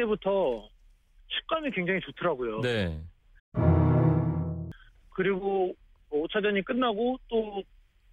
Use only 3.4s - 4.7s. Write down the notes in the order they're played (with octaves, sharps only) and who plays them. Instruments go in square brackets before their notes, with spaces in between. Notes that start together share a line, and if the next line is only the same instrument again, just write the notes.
[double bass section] F2 B2 D#3 E3